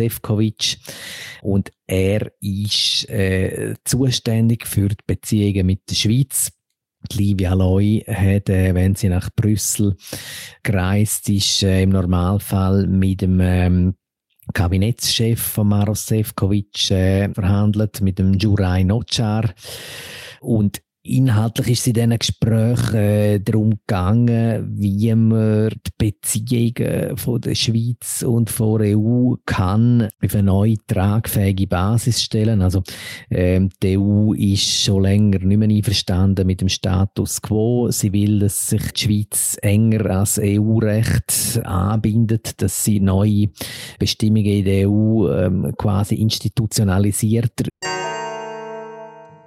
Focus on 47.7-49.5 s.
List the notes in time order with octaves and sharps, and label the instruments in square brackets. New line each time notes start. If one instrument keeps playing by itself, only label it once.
[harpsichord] D#3 A#5 [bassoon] F#3
[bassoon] A3